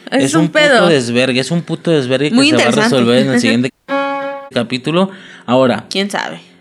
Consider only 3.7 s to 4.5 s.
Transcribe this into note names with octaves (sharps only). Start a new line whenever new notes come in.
C#4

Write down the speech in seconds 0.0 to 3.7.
Es, Es, un, un, pedo. puto desvergue, es un puto desvergue Muy que se va a resolver en el siguiente